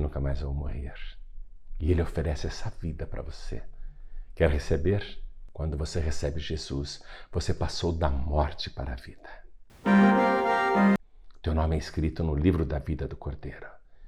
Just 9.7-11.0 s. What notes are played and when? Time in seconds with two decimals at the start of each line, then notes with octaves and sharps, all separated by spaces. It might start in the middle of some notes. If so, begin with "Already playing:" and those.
9.86 G3 C4 F4 A#4 G5
10.01 A#3
10.15 C4 G4 A#4 F5
10.45 G4 A#4 F5
10.75 G3 F4 C5 D#5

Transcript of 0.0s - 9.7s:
nunca mais vou morrer. E Ele oferece essa vida para você. Quer receber? Quando você recebe Jesus, você passou da morte para a vida.